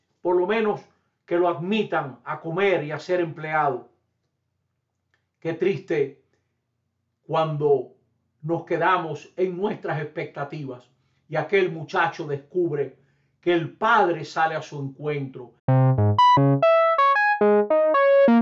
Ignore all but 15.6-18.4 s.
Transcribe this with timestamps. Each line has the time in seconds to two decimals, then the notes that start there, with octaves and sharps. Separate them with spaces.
15.68 C3
15.98 G#2
16.18 B5
16.37 C#3
16.62 E5
16.98 C#5
17.15 G#5
17.41 G#3
17.70 D#4
17.94 C#5
18.28 A#3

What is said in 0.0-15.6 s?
por lo menos que lo admitan a comer y a ser empleado. Qué triste cuando nos quedamos en nuestras expectativas y aquel muchacho descubre que el Padre sale a su encuentro.